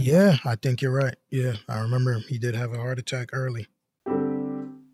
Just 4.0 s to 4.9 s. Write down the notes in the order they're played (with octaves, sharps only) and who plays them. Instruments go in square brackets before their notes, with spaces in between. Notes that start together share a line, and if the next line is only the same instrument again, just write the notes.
[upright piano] D3 G3 C4 G4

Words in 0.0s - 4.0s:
yeah i think you're right yeah i remember he did have a heart attack early